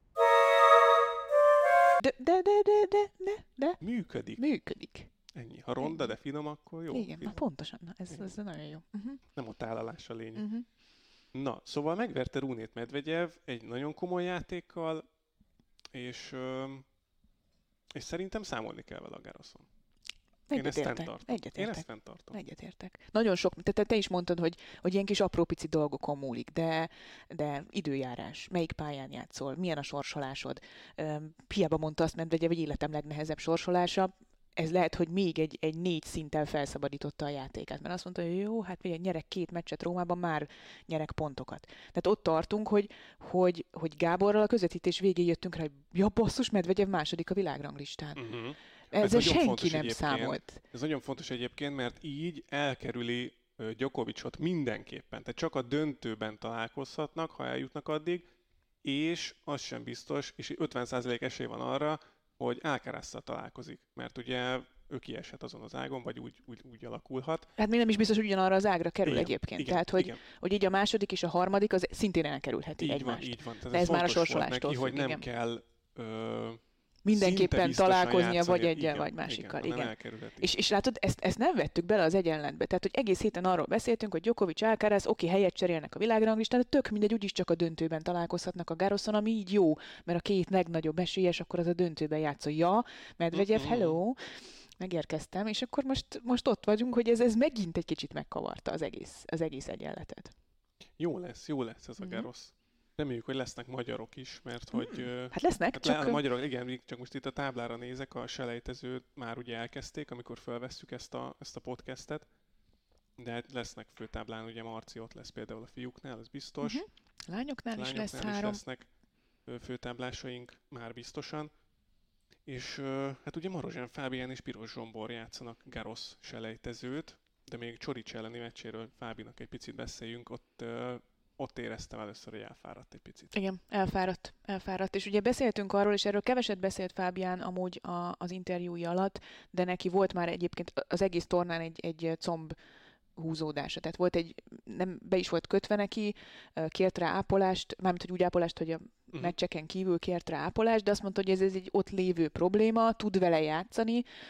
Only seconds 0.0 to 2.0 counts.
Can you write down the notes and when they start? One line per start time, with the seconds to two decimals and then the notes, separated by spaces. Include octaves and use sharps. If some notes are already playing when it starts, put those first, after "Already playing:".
0.16 A#4 C#5 E5 D#6
1.29 C5 D5
1.62 C5 C#5 F5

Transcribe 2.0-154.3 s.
De, de, de, de, de, de, de, Működik. működik. Ennyi. Ha ronda, de finom, akkor jó. Igen, na finom. pontosan. Na, ez, ez nagyon jó. Uh-huh. Nem a tálalás a lényeg. Uh-huh. Na, szóval megverte Runét Medvegyev egy nagyon komoly játékkal, és, és szerintem számolni kell vele a Garoszon. Én ezt Egyetértek. fenntartom. Én Egyetértek. ezt fenntartom. Egyetértek. Nagyon sok, te, te, is mondtad, hogy, hogy ilyen kis apró pici dolgokon múlik, de, de időjárás, melyik pályán játszol, milyen a sorsolásod. Üm, Hiába mondta azt Medvegyev, hogy életem legnehezebb sorsolása, ez lehet, hogy még egy, egy négy szinttel felszabadította a játékát, mert azt mondta, hogy jó, hát figyelj, nyerek két meccset Rómában, már nyerek pontokat. Tehát ott tartunk, hogy, hogy, hogy Gáborral a közvetítés végén jöttünk rá, hogy ja, basszus, Medvegyev második a világranglistán. Uh-huh. Ezzel nagyon senki nem egyébként. számolt. Ez nagyon fontos egyébként, mert így elkerüli ö, Djokovicot mindenképpen. Tehát csak a döntőben találkozhatnak, ha eljutnak addig, és az sem biztos, és 50% esély van arra, hogy Alcarazzal találkozik. Mert ugye ő kieshet azon az ágon, vagy úgy, úgy, úgy alakulhat. Hát még nem is biztos, hogy ugyanarra az ágra kerül Igen, egyébként. igen, Tehát, hogy, igen. hogy így a második és a harmadik az szintén elkerülheti Így egymást. van, így van. Tehát De ez már a sorsolástól neki, hogy nem igen. kell ö, Mindenképpen találkoznia vagy egyel, igen, vagy másikkal, Igen, igen. És, és látod, ezt, ezt nem vettük bele az egyenletbe. Tehát, hogy egész héten arról beszéltünk, hogy Djokovic, Alcaraz, oké, helyet cserélnek a világranglistán, de tök mindegy, úgyis csak a döntőben találkozhatnak a Garoszon, ami így jó, mert a két legnagyobb esélyes, akkor az a döntőben játszol. Ja, Medvegyev, Mhm. hello! megérkeztem, és akkor most, most ott vagyunk, hogy ez, ez megint egy kicsit megkavarta az egész, az egész egyenletet. Jó lesz, jó lesz ez a Mhm. Gerosz. Reméljük, hogy lesznek magyarok is, mert hogy... ö, Hát lesznek, Hát csak... a magyarok, igen, csak most itt a táblára nézek, a selejtezőt már ugye elkezdték, amikor felvesszük ezt a, ezt a podcastet, de hát lesznek főtáblán, ugye Marci ott lesz például a fiúknál, ez biztos. Mhm. Lányoknál is Lányoknál lesz három. is lesznek ö, főtáblásaink már biztosan. És hát ugye Marozsán Fábián és Piros Zsombor játszanak Garosz selejtezőt, de még Csorics elleni meccséről Fábinak egy picit beszéljünk, ott, ott éreztem először, hogy elfáradt egy picit. Igen, elfáradt, elfáradt. És ugye beszéltünk arról, és erről keveset beszélt Fábián amúgy a, az interjúja alatt, de neki volt már egyébként az egész tornán egy, egy comb húzódása. Tehát volt egy, nem, be is volt kötve neki, kért rá ápolást, mármint, hogy úgy ápolást, hogy a Mhm. meccseken kívül kért rá ápolást, de azt mondta, hogy ez, ez egy ott lévő probléma, tud vele játszani,